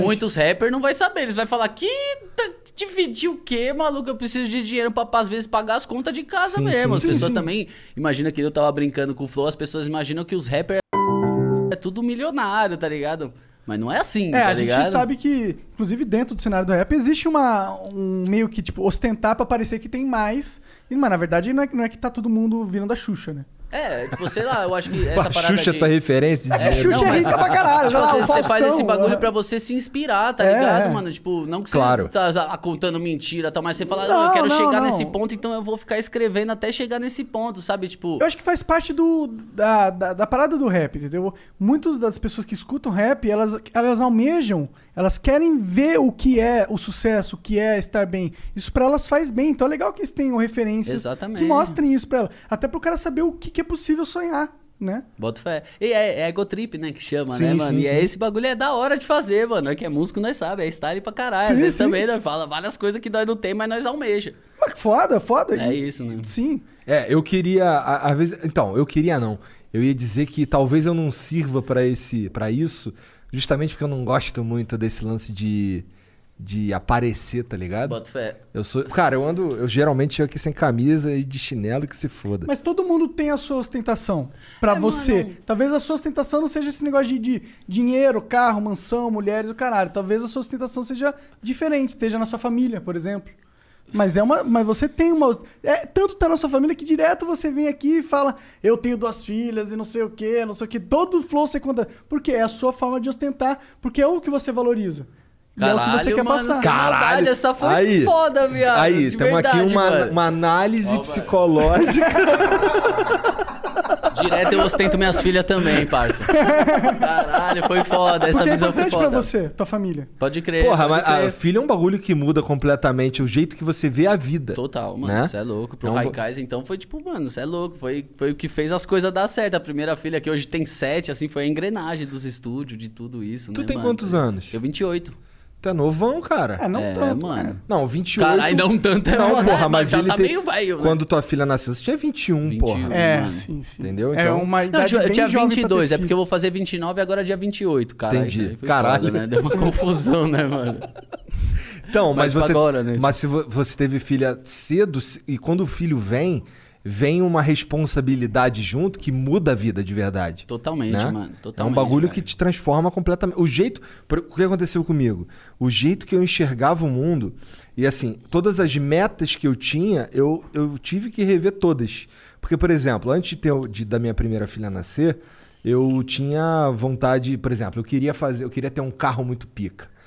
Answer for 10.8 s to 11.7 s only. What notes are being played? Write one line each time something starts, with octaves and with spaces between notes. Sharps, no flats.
G3 B5
C2
C2
C3
G3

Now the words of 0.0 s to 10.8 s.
Muitos rappers não vai saber, eles vai falar que tá- dividir o quê, maluco? Eu preciso de dinheiro pra às vezes pagar as contas de casa Sim, mesmo. sim, as pessoas sim. também imagina que eu tava brincando com o Flow, as pessoas imaginam que os rappers